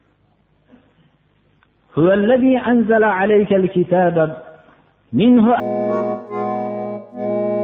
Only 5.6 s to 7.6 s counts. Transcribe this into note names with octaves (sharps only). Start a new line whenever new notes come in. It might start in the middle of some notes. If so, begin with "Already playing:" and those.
Already playing: A#2 G#3 B3
F#4 A#4
A#2 G#3 B3 F4 G#4
B3
A#2 G#3 B3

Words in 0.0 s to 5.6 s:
هو الذي أنزل عليك الكتاب منه